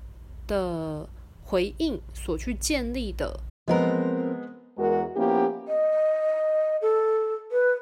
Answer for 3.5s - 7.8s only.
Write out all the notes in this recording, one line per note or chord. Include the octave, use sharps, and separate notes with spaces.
F3 G#3 B3 C4 A#4
E2 G#3 F#4 A#4
F3 A#3 B3 C#4 E4 G4
D#5
A4
B4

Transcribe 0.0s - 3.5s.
的回应所去建立的。